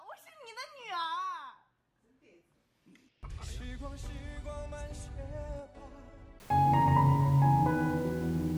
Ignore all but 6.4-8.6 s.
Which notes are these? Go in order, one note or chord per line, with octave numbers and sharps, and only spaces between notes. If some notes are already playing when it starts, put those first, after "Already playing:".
F#1 G#5
E2
A#5
F#1
A#5
C#3 B5
C#3
F#1
E2 G#5
D#3
B4
E2
E2
F#3
E2
D#3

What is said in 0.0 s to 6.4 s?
我是你的女儿。时光，时光慢些吧，